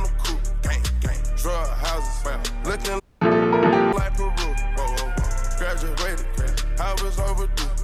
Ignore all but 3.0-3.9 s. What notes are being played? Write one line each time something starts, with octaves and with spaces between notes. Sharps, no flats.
C2 A#2 F3 A4
A4
A4
A#4
C2 A#2 F3 A4
G4